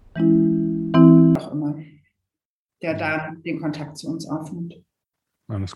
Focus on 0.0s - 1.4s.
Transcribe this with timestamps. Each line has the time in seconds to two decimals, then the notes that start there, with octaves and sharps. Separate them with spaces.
0.16 E3 G#3 C#4 E4
0.94 E3 C4 E4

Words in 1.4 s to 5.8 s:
auch immer, der dann den Kontakt zu uns aufnimmt. Alles